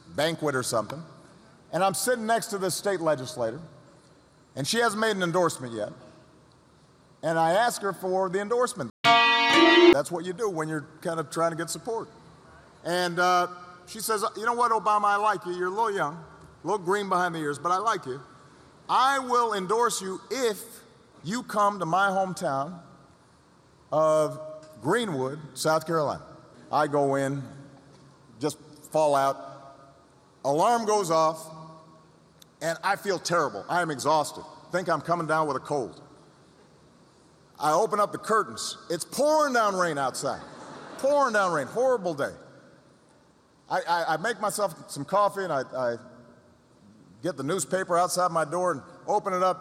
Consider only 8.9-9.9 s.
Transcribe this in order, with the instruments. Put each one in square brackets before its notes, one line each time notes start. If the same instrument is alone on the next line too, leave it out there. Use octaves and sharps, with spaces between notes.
[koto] A#3 [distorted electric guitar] C#4
[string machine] E4 F4 [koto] G#4 D5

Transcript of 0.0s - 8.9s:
banquet or something, and I'm sitting next to this state legislator, and she hasn't made an endorsement yet. And I ask her for the endorsement.